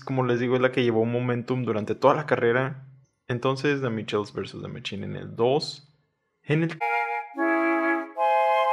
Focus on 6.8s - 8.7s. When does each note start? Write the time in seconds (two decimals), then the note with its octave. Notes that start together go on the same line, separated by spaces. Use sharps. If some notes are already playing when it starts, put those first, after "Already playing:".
Already playing: A#4 F5 G#5
7.35 C#4 E4 G#4
8.16 C5 E5 G#5 C6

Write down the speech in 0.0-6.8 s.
como les digo, es la que llevó momentum durante toda la carrera. Entonces, The Mitchells vs. The Machine en el 2. En el